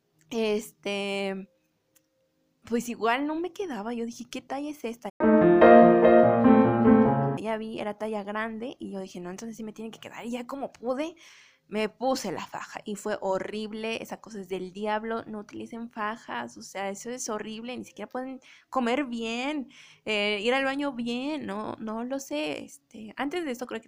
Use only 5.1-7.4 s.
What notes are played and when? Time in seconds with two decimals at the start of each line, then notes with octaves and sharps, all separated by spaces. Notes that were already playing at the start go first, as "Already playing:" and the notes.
5.20 A3 D#4
5.41 F3
5.61 A#3 F4 C5 D#5
5.82 F3
6.02 A#3 F4 C5 D#5
6.23 A#2
6.44 A3 C4
6.64 A#2
6.85 A3 C4
7.05 C#3